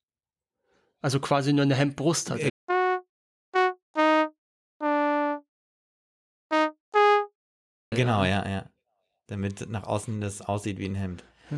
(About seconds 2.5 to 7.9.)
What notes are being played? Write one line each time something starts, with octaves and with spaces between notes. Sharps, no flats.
F#4
F#4
D#4
D4
D#4
G#4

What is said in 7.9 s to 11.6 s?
genau, ja, ja. Damit nach außen das aussieht wie ein Hemd.